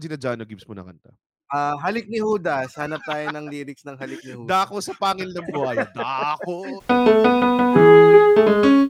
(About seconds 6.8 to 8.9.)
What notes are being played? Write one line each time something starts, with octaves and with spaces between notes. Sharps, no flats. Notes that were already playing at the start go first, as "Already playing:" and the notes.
B3
A3
B3
B3
B3
E3 G#4
A3
G#3
C#4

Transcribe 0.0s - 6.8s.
Ginadjano Gibbs mo na kanta? Ah, halik ni Judas. Hanap tayo ng lyrics ng halik ni Judas. Dako sa pangil ng buhay. Dako